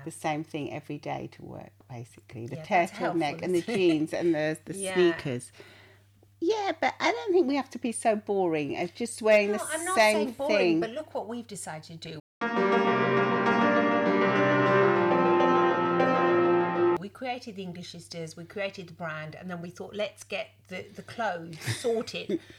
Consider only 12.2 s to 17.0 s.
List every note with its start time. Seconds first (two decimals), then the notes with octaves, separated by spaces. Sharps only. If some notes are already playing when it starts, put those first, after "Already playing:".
12.41 A#3
12.56 G3
12.72 A#3
12.87 C3
13.02 G3
13.17 A#3
13.31 G3
13.46 A#3
13.61 D4
13.76 A#3
13.91 D4
14.06 G3
14.21 C3
14.35 D4
14.51 C3
14.66 G3
14.81 A#2
14.96 F3
15.11 C4
15.25 F3
15.40 C4
15.55 A#2
15.70 F3
15.85 F3
16.00 C4
16.14 A#2
16.30 A#2
16.45 F3
16.60 A#2
16.75 F3